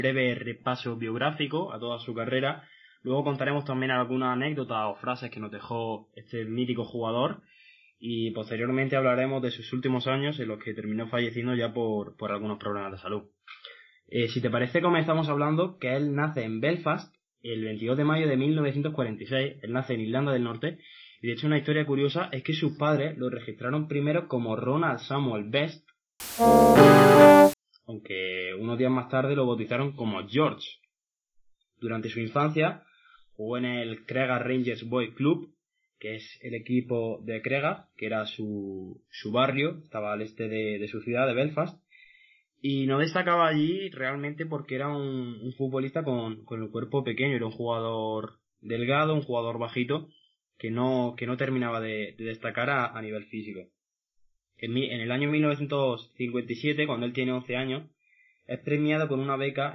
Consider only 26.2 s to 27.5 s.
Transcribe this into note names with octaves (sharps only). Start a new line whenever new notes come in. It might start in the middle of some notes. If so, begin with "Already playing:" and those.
D2 A#3
B2 D3 G3 G#4
G3 D4